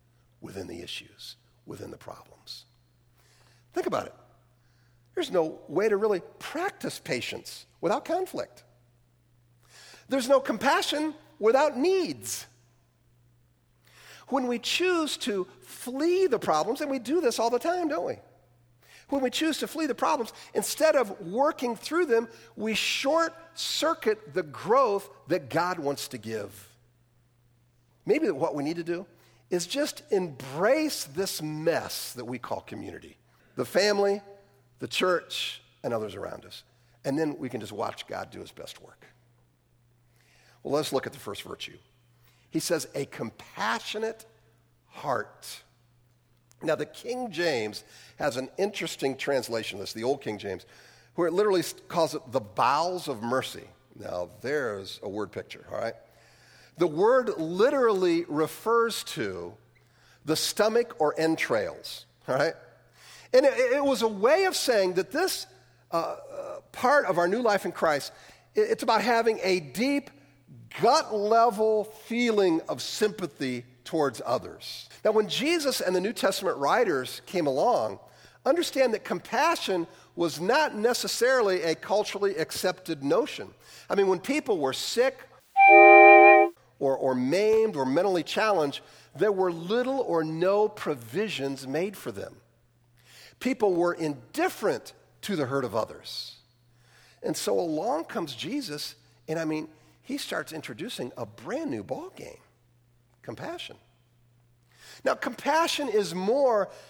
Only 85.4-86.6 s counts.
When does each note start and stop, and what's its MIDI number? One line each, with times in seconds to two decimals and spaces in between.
85.57 86.41 79
85.68 86.42 65
85.68 86.42 68
85.68 86.42 75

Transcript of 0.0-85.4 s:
within the issues, within the problems. Think about it. There's no way to really practice patience without conflict. There's no compassion without needs. When we choose to flee the problems, and we do this all the time, don't we? When we choose to flee the problems, instead of working through them, we short circuit the growth that God wants to give. Maybe what we need to do is just embrace this mess that we call community the family, the church, and others around us. And then we can just watch God do his best work. Well, let's look at the first virtue. He says, a compassionate heart. Now, the King James has an interesting translation of this, the Old King James, where it literally calls it the bowels of mercy. Now, there's a word picture, all right? The word literally refers to the stomach or entrails, all right? And it, it was a way of saying that this uh, uh, part of our new life in Christ, it, it's about having a deep, gut level feeling of sympathy towards others. Now, when Jesus and the New Testament writers came along, understand that compassion was not necessarily a culturally accepted notion. I mean, when people were sick